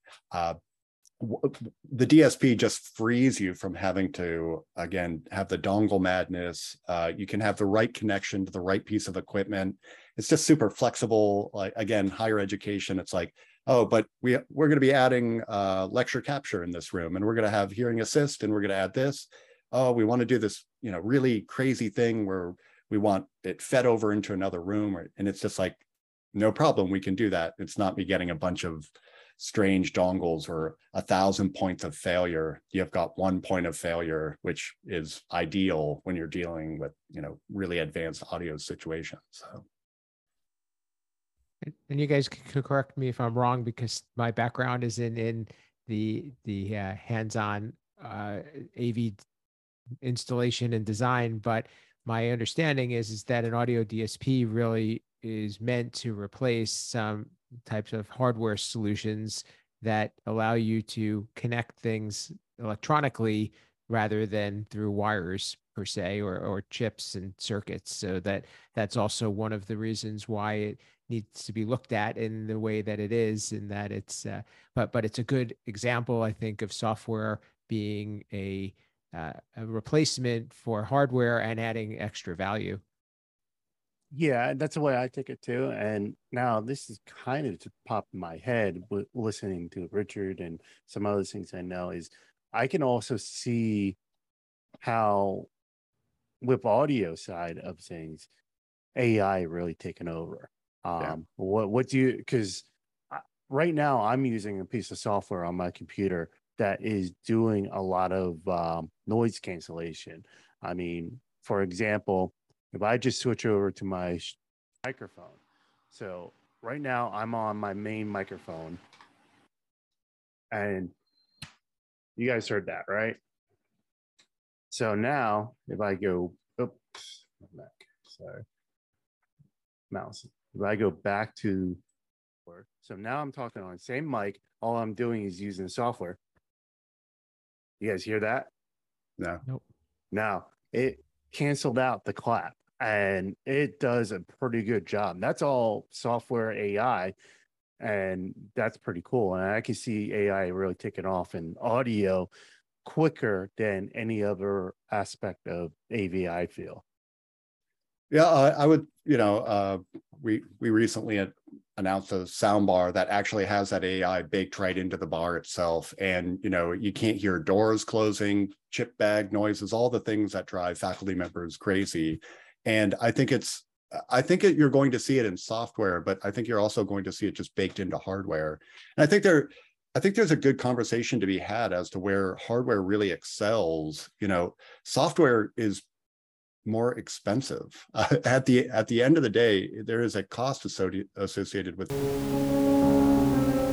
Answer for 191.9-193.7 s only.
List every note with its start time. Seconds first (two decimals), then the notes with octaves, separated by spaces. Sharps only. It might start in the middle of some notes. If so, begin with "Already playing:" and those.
Already playing: C#3
192.00 C#3
192.16 G#3
192.32 C#4
192.50 C#4
192.67 C#4
192.82 C#2
193.00 C#4
193.16 C3
193.33 C4
193.49 C4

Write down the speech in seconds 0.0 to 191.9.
uh, the DSP just frees you from having to again have the dongle madness. Uh, you can have the right connection to the right piece of equipment. It's just super flexible. Like again, higher education. It's like oh, but we we're going to be adding uh, lecture capture in this room, and we're going to have hearing assist, and we're going to add this. Oh, we want to do this, you know, really crazy thing where we want it fed over into another room, or, and it's just like no problem, we can do that. It's not me getting a bunch of strange dongles or a thousand points of failure you've got one point of failure which is ideal when you're dealing with you know really advanced audio situations so and you guys can correct me if i'm wrong because my background is in in the the uh, hands-on uh, av installation and design but my understanding is is that an audio dsp really is meant to replace some types of hardware solutions that allow you to connect things electronically rather than through wires per se or, or chips and circuits. So that that's also one of the reasons why it needs to be looked at in the way that it is and that it's uh, but but it's a good example i think of software being a uh, a replacement for hardware and adding extra value yeah, that's the way I take it too. And now this is kind of to pop in my head with listening to Richard and some other things I know is I can also see how with audio side of things, AI really taken over. Um, yeah. what what do you because right now I'm using a piece of software on my computer that is doing a lot of um, noise cancellation. I mean, for example, if I just switch over to my microphone. So right now I'm on my main microphone and you guys heard that, right? So now if I go, oops, back, sorry, mouse. If I go back to work, so now I'm talking on the same mic. All I'm doing is using software. You guys hear that? No. Nope. Now it canceled out the clap and it does a pretty good job. That's all software AI, and that's pretty cool. And I can see AI really taking off in audio quicker than any other aspect of AV. I feel. Yeah, I, I would. You know, uh, we we recently announced a sound bar that actually has that AI baked right into the bar itself, and you know, you can't hear doors closing, chip bag noises, all the things that drive faculty members crazy and I think it's I think it, you're going to see it in software, but I think you're also going to see it just baked into hardware. And I think there, I think there's a good conversation to be had as to where hardware really excels. You know, software is more expensive. Uh, at the at the end of the day, there is a cost associated with